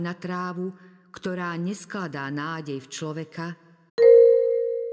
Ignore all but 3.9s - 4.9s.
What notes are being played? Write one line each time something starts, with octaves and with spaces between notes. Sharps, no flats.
A#4 C5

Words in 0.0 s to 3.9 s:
na trávu, ktorá neskladá nádej v človeka